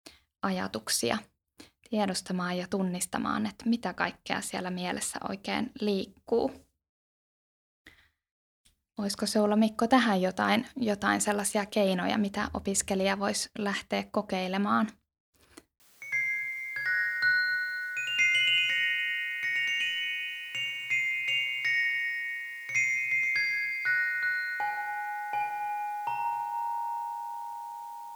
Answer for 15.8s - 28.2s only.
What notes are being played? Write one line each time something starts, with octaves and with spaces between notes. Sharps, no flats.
C#7
G#6 C7
G#6
F#6 A#6
F#6
D#7
F7
C7 D#7
F#7
F7
D#7
A#6 C#7
A#6 C#7
C#7 F7
C#7 F7
D#7 F#7
C#7 F7
C7 D#7
C#7 F7
A#6 C#7
C#7
C7 D#7
C7
C#7
G#6 C7
F#6 A#6
F#6
G#5
G#5
A#5